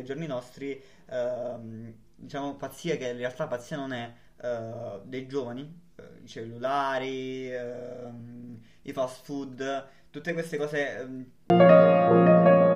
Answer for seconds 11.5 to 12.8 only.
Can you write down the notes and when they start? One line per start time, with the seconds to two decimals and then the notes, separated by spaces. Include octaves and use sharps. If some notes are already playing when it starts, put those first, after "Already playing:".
Already playing: A#2 F3 F5
11.60 C#5
11.69 D#5
12.07 A#2 F3
12.26 D#5
12.46 C#5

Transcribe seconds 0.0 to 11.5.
giorni nostri, ehm, diciamo, pazzia che in realtà pazzia non è, eh, dei giovani, eh, i cellulari, ehm, i fast food, tutte queste cose ehm,